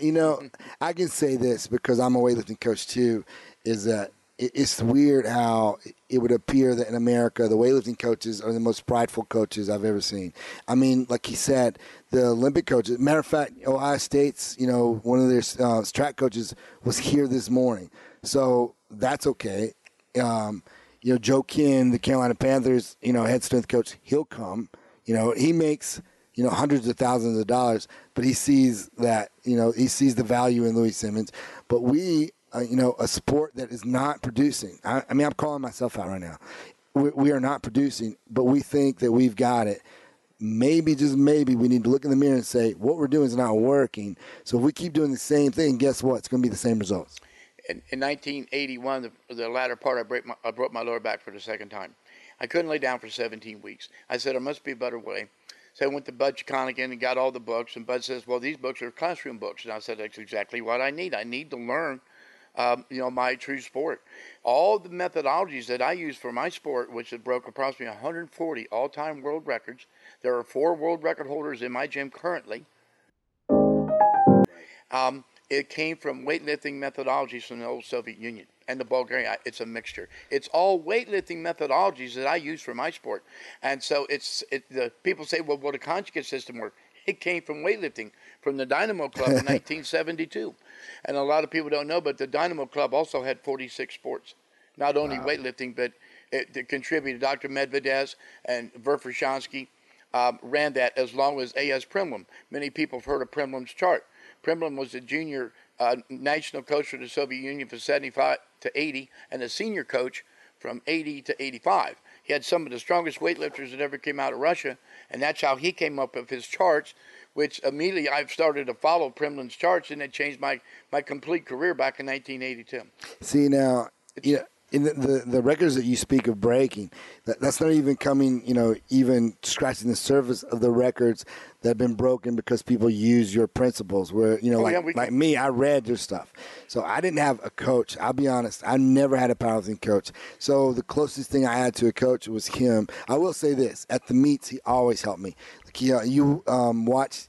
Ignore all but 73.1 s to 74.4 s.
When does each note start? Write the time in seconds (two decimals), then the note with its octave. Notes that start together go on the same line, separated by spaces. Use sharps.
73.49 D#2 D#3 G#3 C4 D5
73.88 D#5
74.00 G#5
74.14 G5
74.26 A#2 G3 C4